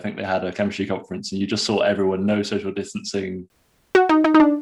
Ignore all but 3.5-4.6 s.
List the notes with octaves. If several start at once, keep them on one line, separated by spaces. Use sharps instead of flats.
F#4
D#4
D#4
D#4
D4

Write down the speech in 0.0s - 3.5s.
think they had a chemistry conference and you just saw everyone, no social distancing,